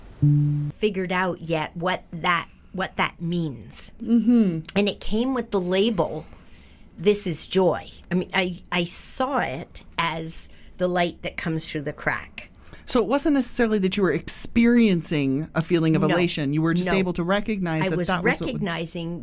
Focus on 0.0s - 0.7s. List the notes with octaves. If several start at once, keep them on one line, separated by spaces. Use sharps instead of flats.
D3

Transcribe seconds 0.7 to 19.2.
figured out yet what that what that means. Mm-hmm. And it came with the label this is joy. I mean, I, I saw it as the light that comes through the crack. so it wasn't necessarily that you were experiencing a feeling of No. elation. You were just No. able to recognize I that was that was recognizing